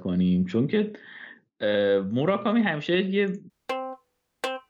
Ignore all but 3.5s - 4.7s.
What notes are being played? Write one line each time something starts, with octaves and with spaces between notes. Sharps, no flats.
C4
C4